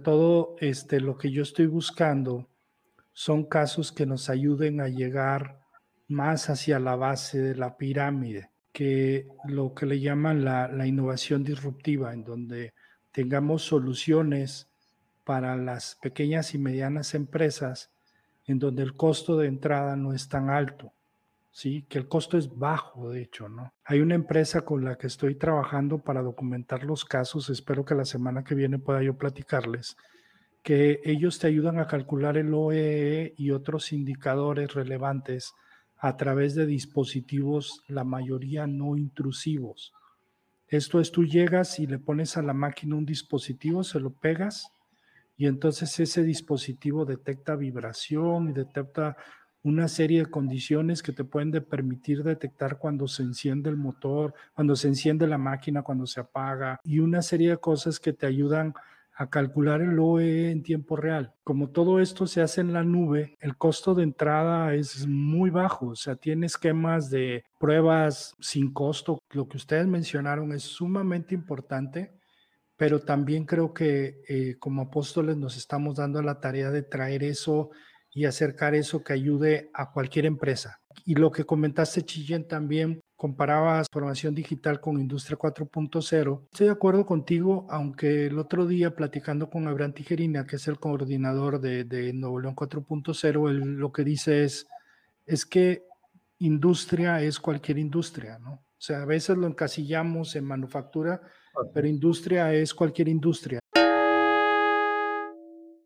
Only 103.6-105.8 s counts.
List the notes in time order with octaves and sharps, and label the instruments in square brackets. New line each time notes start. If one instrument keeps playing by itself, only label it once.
[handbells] E4 D5 F5 [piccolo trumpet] G#4